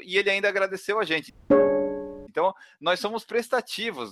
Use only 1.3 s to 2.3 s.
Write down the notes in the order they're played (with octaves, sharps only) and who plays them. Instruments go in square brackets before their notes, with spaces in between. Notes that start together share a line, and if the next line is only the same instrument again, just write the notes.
[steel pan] D4 G#4 C#5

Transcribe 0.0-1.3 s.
E ele ainda agradeceu a gente.